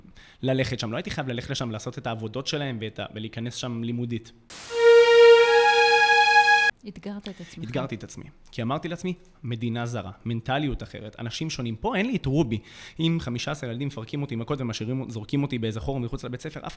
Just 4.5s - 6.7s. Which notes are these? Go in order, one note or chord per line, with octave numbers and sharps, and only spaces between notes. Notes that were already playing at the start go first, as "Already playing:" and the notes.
A#4
G#5